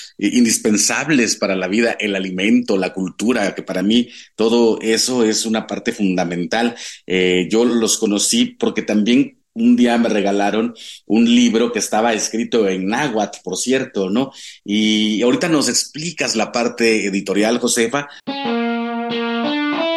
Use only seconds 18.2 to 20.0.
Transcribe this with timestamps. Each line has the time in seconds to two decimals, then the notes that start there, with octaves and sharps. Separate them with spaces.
18.28 C#4
18.45 A#3
19.11 A#3
19.44 D4
19.72 F4
19.78 E4